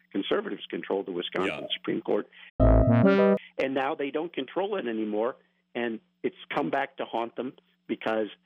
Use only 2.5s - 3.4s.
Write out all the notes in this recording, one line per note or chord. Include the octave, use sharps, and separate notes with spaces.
A1 C4 D#5 E5
A#2
G3 C#4 D5 F6
B4 D#5